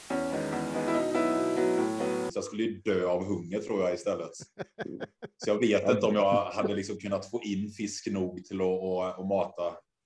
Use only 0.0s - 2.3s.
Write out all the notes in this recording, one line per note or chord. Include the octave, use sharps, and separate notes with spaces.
E2 C#4
D#3 G#3 B3
E2
D#3 G#3 B3
E4
B2 D#4
D#4
F#3 B3 E4
B2
F#3 B3
A2
F#3 B3